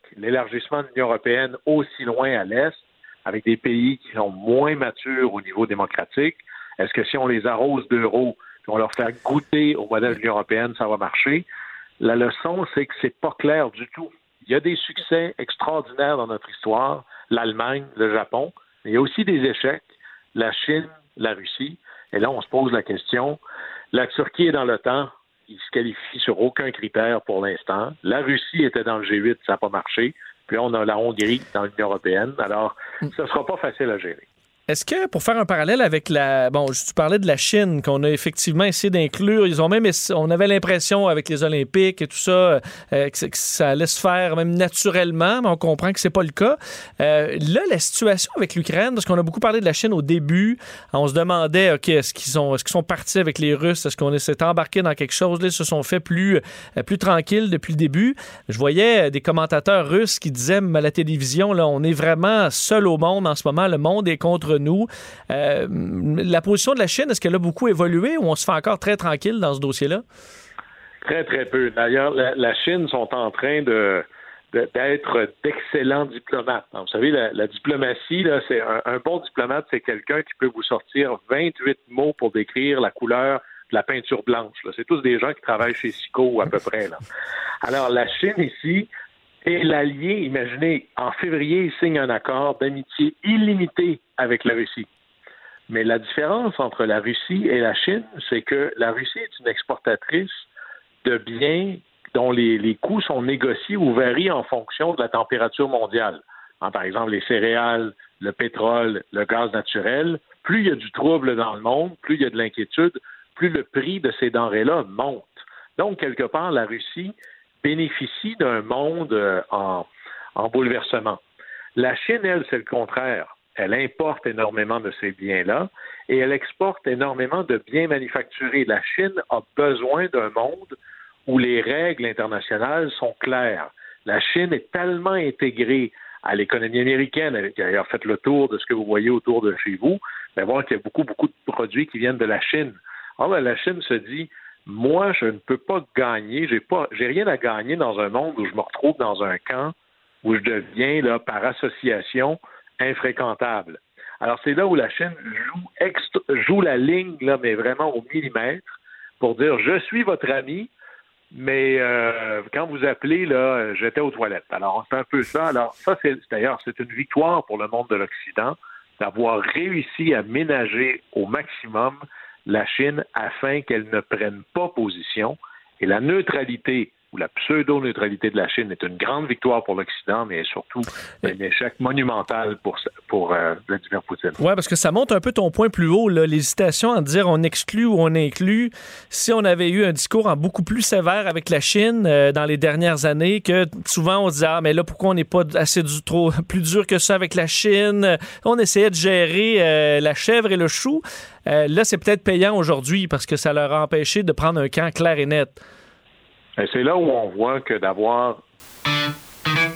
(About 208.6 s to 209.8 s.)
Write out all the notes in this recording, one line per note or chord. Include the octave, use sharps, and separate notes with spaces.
D3
D#3
E3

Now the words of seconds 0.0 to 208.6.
L'élargissement de l'Union européenne aussi loin à l'Est, avec des pays qui sont moins matures au niveau démocratique, est-ce que si on les arrose d'euros, on leur fait goûter au modèle de l'Union européenne, ça va marcher? La leçon, c'est que c'est pas clair du tout. Il y a des succès extraordinaires dans notre histoire, l'Allemagne, le Japon, mais il y a aussi des échecs, la Chine, la Russie. Et là, on se pose la question. La Turquie est dans le temps. Il se qualifie sur aucun critère pour l'instant. La Russie était dans le G8, ça n'a pas marché. Puis on a la Hongrie dans l'Union européenne. Alors, ce ne sera pas facile à gérer. Est-ce que, pour faire un parallèle avec la. Bon, tu parlais de la Chine, qu'on a effectivement essayé d'inclure. Ils ont même. On avait l'impression, avec les Olympiques et tout ça, euh, que, ça allait se faire même naturellement, mais on comprend que c'est pas le cas. Euh, là, la situation avec l'Ukraine, parce qu'on a beaucoup parlé de la Chine au début, on se demandait, OK, est-ce qu'ils sont, est-ce qu'ils sont partis avec les Russes? Est-ce qu'on s'est embarqué dans quelque chose? Là, ils se sont fait plus, euh, plus tranquilles depuis le début. Je voyais des commentateurs russes qui disaient à la télévision, là, on est vraiment seul au monde en ce moment. Le monde est contre nous. Euh, la position de la Chine, est-ce qu'elle a beaucoup évolué ou on se fait encore très tranquille dans ce dossier-là? Très, très peu. D'ailleurs, la, Chine sont en train d'être d'excellents diplomates. vous savez, la, diplomatie, c'est un, bon diplomate, c'est quelqu'un qui peut vous sortir 28 mots pour décrire la couleur de la peinture blanche. C'est tous des gens qui travaillent chez Sico à peu près. Alors, la Chine ici et l'allié, imaginez, en février, il signe un accord d'amitié illimité avec la Russie. Mais la différence entre la Russie et la Chine, c'est que la Russie est une exportatrice de biens dont les, coûts sont négociés ou varient en fonction de la température mondiale. par exemple, les céréales, le pétrole, le gaz naturel, plus il y a du trouble dans le monde, plus il y a de l'inquiétude, plus le prix de ces denrées-là monte. Donc, quelque part, la Russie bénéficie d'un monde euh, en, bouleversement. La Chine, elle, c'est le contraire. Elle importe énormément de ces biens-là et elle exporte énormément de biens manufacturés. La Chine a besoin d'un monde où les règles internationales sont claires. La Chine est tellement intégrée à l'économie américaine, elle a d'ailleurs fait le tour de ce que vous voyez autour de chez vous, mais voir qu'il y a beaucoup, beaucoup de produits qui viennent de la Chine. Alors, la Chine se dit, moi, je ne peux pas gagner, j'ai pas, j'ai rien à gagner dans un monde où je me retrouve dans un camp où je deviens, là, par association, infréquentable. Alors, c'est là où la Chine joue, la ligne, mais vraiment au millimètre, pour dire, je suis votre ami, mais euh, quand vous appelez, là, j'étais aux toilettes. Alors, c'est un peu ça. Alors, ça, c'est d'ailleurs, c'est une victoire pour le monde de l'Occident d'avoir réussi à ménager au maximum la Chine afin qu'elle ne prenne pas position. Et la neutralité où la pseudo-neutralité de la Chine est une grande victoire pour l'Occident, mais surtout un échec monumental pour, pour euh, Vladimir Poutine. Oui, parce que ça monte un peu ton point plus haut, l'hésitation à dire on exclut ou on inclut. Si on avait eu un discours en beaucoup plus sévère avec la Chine euh, dans les dernières années, que souvent on disait ah mais là pourquoi on n'est pas assez du, trop plus dur que ça avec la Chine? On essayait de gérer euh, la chèvre et le chou. là, c'est peut-être payant aujourd'hui parce que ça leur a empêché de prendre un camp clair et net. Ben, c'est là où on voit que d'avoir